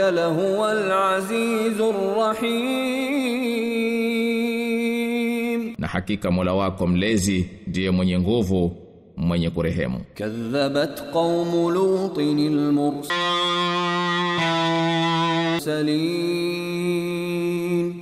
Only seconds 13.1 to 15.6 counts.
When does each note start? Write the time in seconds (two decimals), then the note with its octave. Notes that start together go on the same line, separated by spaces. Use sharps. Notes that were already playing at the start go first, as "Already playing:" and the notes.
Already playing: F3
14.38 E3